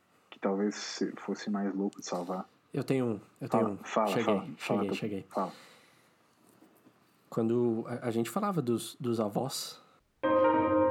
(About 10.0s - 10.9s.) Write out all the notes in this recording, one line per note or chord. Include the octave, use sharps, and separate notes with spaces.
D#4 C5
A#4
D#4
C5